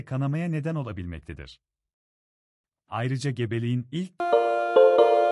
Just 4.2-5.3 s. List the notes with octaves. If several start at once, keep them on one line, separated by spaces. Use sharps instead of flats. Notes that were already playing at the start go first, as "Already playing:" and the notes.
Already playing: F4
A#4 D5
A4 C5
F4 A#4 D5